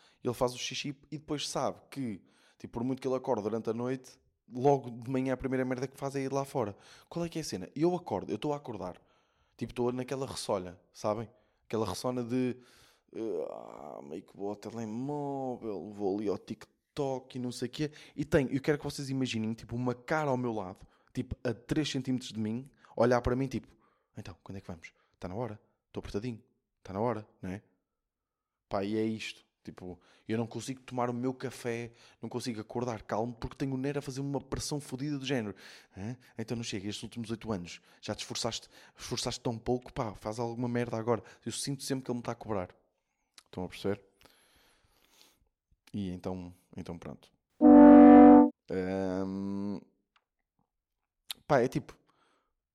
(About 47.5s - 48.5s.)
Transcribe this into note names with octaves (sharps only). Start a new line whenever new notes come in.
B3 D4